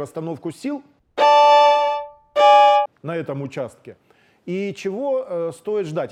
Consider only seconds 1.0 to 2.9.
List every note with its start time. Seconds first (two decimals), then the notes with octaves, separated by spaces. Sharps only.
1.18 D5 A5
2.36 D5 G#5